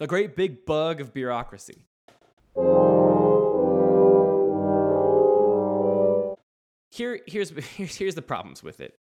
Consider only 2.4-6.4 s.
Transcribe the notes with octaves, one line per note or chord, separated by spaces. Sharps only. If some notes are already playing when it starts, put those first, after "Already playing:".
F2 C3 D#3 G3 G#4 C5
G#4 C5
F2 D#3 G3 G4 B4
G2 D#3 G3
G#4 C5
G#2 G3
B4 D5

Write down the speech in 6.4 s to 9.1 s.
Here, here's, here's, here's the problems with it.